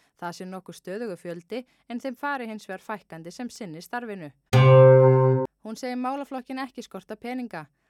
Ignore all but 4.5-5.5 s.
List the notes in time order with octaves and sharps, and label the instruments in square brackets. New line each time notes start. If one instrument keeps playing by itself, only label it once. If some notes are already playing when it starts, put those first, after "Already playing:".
[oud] C3